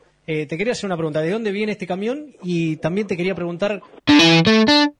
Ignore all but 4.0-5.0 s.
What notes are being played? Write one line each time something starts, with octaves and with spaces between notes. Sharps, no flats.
D3
E3
A3
D4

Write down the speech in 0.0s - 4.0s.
Eh, te quería hacer una pregunta, ¿de dónde viene este camión? Y también te quería preguntar